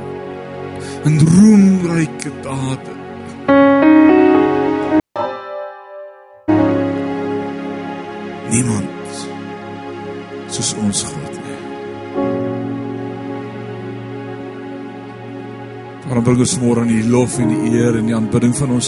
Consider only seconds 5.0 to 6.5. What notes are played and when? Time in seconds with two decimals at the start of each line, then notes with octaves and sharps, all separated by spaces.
5.16 G4 C5 D5 G#5 B5 E6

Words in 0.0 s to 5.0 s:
En roemryke dade.